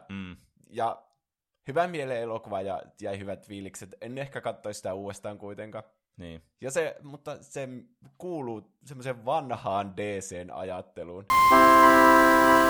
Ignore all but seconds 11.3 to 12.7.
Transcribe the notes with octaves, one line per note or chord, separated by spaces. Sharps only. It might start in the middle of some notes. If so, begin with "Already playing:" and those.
Already playing: C6
C4 E4 G4
B5
B5